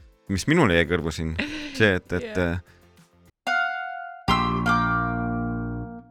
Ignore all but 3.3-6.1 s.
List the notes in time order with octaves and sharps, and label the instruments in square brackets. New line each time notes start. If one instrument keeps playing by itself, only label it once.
[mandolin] F5 F#5
[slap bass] A#1 [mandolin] G4 C6 E6
[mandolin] A#3 G5 D6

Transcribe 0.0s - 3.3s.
mis minule jäi kõrvu siin, see, et, et yeah.